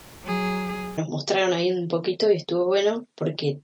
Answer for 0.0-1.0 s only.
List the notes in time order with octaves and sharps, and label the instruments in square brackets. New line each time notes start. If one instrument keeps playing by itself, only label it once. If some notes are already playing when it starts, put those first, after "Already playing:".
[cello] F#3 G#4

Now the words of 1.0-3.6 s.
nos mostraron ahí un poquito y estuvo bueno porque